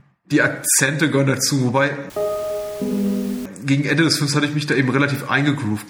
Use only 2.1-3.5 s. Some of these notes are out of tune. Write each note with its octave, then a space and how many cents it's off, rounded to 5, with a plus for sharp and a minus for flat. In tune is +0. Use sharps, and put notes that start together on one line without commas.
G#4 +0 D#5 +0
G3 +30 B3 +0